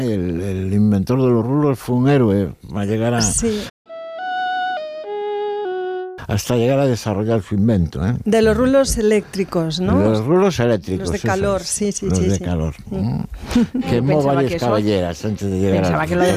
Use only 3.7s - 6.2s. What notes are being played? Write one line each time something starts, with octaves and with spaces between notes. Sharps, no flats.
E5
F#5
D#5
G#4
F#4